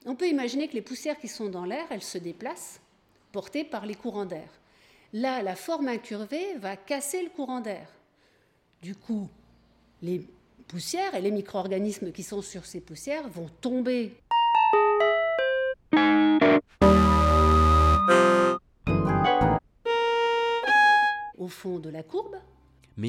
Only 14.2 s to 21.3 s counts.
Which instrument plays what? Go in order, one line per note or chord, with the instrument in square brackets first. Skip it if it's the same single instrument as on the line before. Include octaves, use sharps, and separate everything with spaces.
[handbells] A#5
A5
G#4
E5
C5
[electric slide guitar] D#4 G#5
D4 F#4 A#4 E5
[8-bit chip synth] D#2 [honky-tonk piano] G3 [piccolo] D#6
[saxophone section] C3 F3
[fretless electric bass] G1 F#2 E3 [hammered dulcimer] D3 C6 [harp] D#6 D#7
[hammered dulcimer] B3 G4 G#4
[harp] B4 C#5 F#5
[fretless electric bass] A1 D#3 [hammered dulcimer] A#3 B3 D#4
[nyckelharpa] A#4
G#5